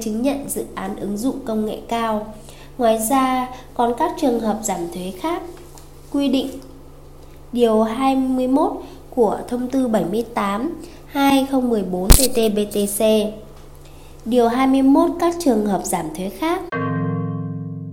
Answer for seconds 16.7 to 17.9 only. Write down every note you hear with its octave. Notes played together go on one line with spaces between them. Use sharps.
A2 D#3 F3 C4 A#4 G6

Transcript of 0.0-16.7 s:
chứng nhận dự án ứng dụng công nghệ cao. Ngoài ra, còn các trường hợp giảm thuế khác. Quy định Điều 21 của Thông tư 78 2014 TT-BTC Điều 21 các trường hợp giảm thuế khác.